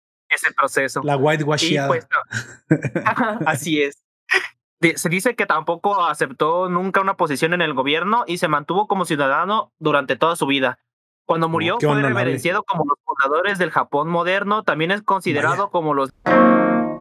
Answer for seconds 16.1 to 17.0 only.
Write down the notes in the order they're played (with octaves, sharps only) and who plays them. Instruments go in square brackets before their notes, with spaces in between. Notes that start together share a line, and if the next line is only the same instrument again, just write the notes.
[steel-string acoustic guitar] D#2 F3 D#4 [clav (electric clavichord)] F#3 C4 [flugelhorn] A#3 [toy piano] F5 C#6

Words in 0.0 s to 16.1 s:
ese proceso. La whitewashiada. Pues, así es. Se dice que tampoco aceptó nunca una posición en el gobierno y se mantuvo como ciudadano durante toda su vida. Cuando murió fue reverenciado como los fundadores del Japón moderno, también es considerado como los